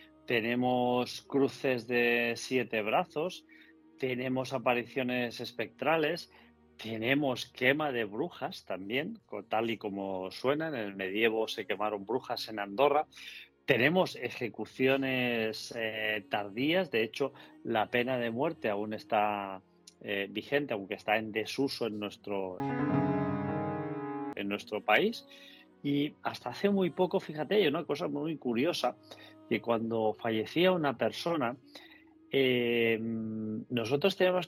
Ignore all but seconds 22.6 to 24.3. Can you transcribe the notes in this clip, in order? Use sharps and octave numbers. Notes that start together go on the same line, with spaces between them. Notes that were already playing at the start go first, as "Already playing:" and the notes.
Already playing: C#3
B3
D3
F#2 C#3
G#3
G2
D#3